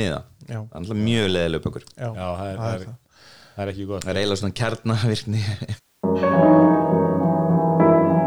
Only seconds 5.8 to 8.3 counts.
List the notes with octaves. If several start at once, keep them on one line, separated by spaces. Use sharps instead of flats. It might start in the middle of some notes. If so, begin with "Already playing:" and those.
F#2
C#5
E3
D#4
E3
F#2
E3
E3
F#2 E4
E3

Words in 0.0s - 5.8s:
miða Já. Það er alltaf mjög leðilega upp okkur já, það er, það er, það er ekki gott Það er eiginlega svona kjarnavirkni